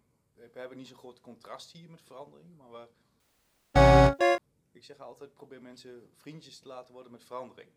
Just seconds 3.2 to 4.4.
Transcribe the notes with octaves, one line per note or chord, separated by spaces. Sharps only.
A1 C3 C#4 F#5
F4 C#5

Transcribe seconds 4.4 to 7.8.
ik zeg altijd, probeer mensen vriendjes te laten worden met verandering.